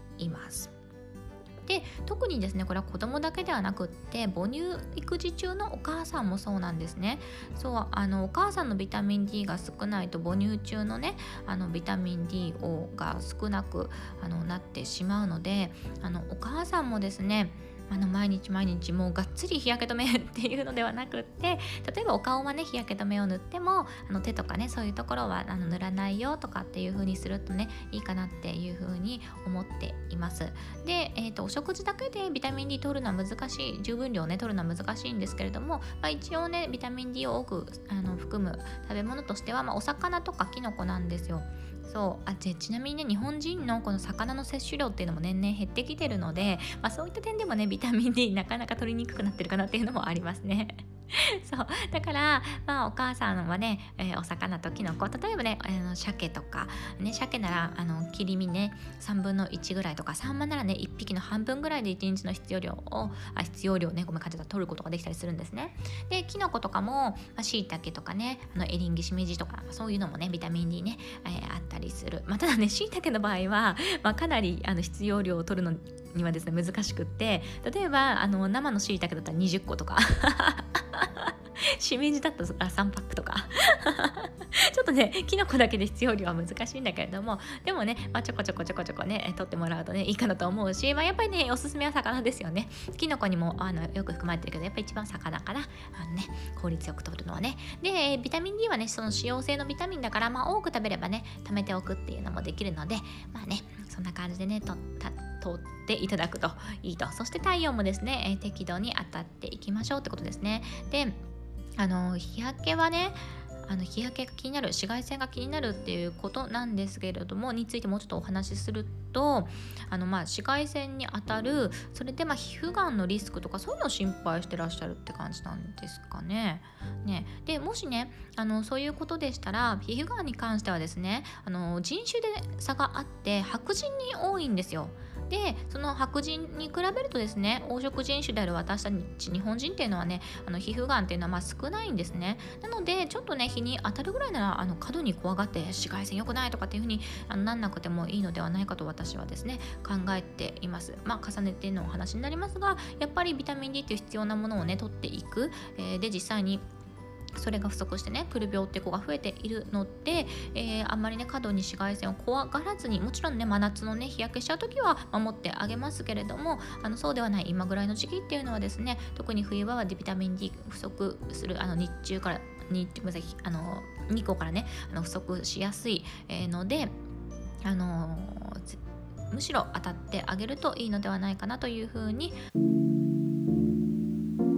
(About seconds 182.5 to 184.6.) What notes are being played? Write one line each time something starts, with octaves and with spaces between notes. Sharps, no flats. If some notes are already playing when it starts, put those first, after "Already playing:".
D3 F3 A3 C#4 E4
E2 E3 A3 D4 F4
F3 A#3 C#4 F4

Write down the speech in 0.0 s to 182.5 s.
います。で特にですねこれは子供だけではなくって母乳育児中のお母さんもそうなんですね。そうあのお母さんのビタミン D が少ないと母乳中のね あのビタミン D をが少なく あのなってしまうのであのお母さんもですねあの毎日毎日もうがっつり日焼け止めっていうのではなくって例えばお顔はね日焼け止めを塗ってもあの手とかねそういうところはあの塗らないよとかっていう風にするとねいいかなっていう風に思っています。で、えーと、お食事だけでビタミン D 取るのは難しい十分量ね取るのは難しいんですけれども、まあ、一応ねビタミン D を多くあの含む 食べ物としては、まあ、お魚とかきのこなんですよ。そうあちなみにね日本人のこの魚の摂取量っていうのも年々減ってきてるので、まあ、そういった点でもねビタミン D なかなか取りにくくなってるかなっていうのもありますね。そう。だからまあお母さんはね、えー、お魚ときのこ例えばねあの鮭とか。ね鮭ならあの切り身ね3分の1ぐらいとか。サンマならね1匹の半分ぐらいで1日の必要量をあ必要量ねごめんかてた取ることができたりするんですね。できのことかもしいたけとかねあのエリンギしめじとかそういうのもねビタミン D ね、えー、あったりする。まあ、ただねしいたけの場合は、まあ、かなりあの必要量を取るのにはですね難しくって 例えばあの生のしいたけだったら20個とか。しめじだと3パックとか。ちょっとねきのこだけで必要量は難しいんだけれどもでもね、まあ、ちょこちょこちょこちょこね取ってもらうとねいいかなと思うし、まあ、やっぱりねおすすめは魚ですよね。きのこにもあのよく含まれてるけどやっぱり一番魚かな。あのね効率よく取るのはね。でビタミン D はねその使用性のビタミンだから、まあ、多く食べればね貯めておくっていうのもできるので まあねそんな感じでねとった取っていただくと。いいと。そして太陽もですね、えー、適度に当たっていきましょうってことですね。であの日焼けはねあの日焼けが気になる紫外線が気になるっていうことなんですけれどもについてもうちょっとお話しするとあのまあ紫外線に当たるそれでまあ皮膚がんのリスクとかそういうのを心配してらっしゃるって感じなんですかね。ねでもしねあのそういうことでしたら皮膚がんに関してはですねあの人種で差があって白人に多いんですよ。でその白人に比べるとですね黄色人種である私たち日本人っていうのはねあの皮膚がんっていうのはまあ少ないんですねなのでちょっとね日に当たるぐらいならあの過度に怖がって紫外線良くないとかっていうふうにあのなんなくてもいいのではないかと私私はですね考えています。まあ重ねてのお話になりますがやっぱりビタミン D っていう必要なものをね取っていく、えー、で実際に それが不足してねくる病って子が増えているので、えー、あんまりね過度に紫外線を怖がらずにもちろんね真夏のね日焼けしちゃう時は守ってあげますけれどもあのそうではない今ぐらいの時期っていうのはですね特に冬場はビタミン D 不足するあの日中から日ごめんなさいあの日光からねあの不足しやすい、ので あのむしろ当たってあげるといいのではないかなというふうに